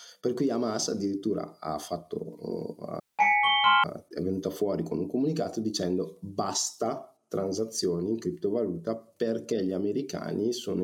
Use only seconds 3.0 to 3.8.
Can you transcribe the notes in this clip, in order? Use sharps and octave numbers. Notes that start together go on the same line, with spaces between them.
G#5 A5 B6 C#7
C#6 G7
G#5 A#5 C6 F6 E7